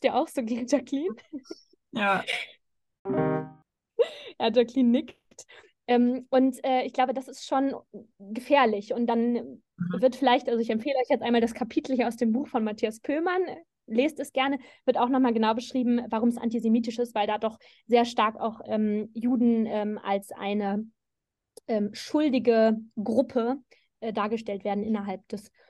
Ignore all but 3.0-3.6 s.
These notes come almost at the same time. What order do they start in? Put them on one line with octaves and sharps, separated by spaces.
G3 C3 D#4 D#3